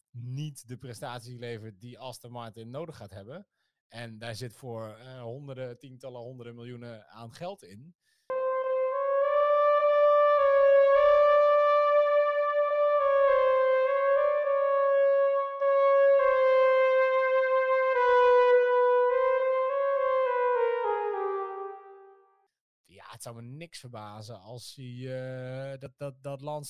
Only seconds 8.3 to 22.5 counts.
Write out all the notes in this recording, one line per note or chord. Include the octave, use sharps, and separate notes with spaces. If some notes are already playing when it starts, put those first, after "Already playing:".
Already playing: C5
C5
C#5
D5
D5
C#5
D5
D5
C#5
C5
C#5
D5
C#5
C#5
C5
B4
B4
C5
C5
C#5
C5
B4
A#4
G#4
G4